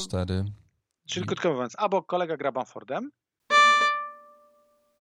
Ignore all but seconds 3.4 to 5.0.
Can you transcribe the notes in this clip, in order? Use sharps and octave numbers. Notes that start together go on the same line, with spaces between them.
D5